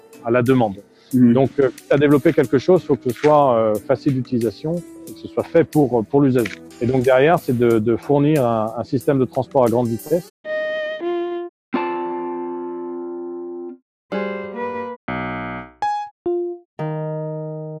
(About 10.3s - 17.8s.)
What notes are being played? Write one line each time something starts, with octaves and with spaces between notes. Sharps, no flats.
D#5
F4
C4 F4 D5 A5
G3 F#4 G#4 C5
A#3 B4
B1
G#5
F4
D#3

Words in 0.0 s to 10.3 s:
à la demande. Mmh. Donc, euh, à développer quelque chose, faut que ce soit facile d'utilisation que ce soit fait pour, pour l'usager. Et donc derrière, c'est de, de fournir un, un, système de transport à grande vitesse